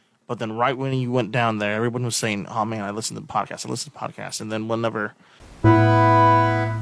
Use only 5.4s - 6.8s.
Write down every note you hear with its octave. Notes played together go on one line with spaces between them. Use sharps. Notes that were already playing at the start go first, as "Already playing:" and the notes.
A2 B3 E4 B4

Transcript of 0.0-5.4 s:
But then right when you went down there, everyone was saying, "Oh man, I listened to the podcast. I listened to the podcast." And then whenever